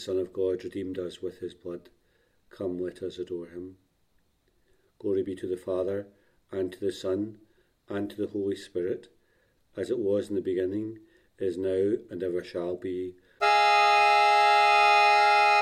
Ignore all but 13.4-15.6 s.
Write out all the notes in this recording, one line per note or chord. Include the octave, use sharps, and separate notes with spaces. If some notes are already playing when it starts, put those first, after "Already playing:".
G#4 D#5 F5 E6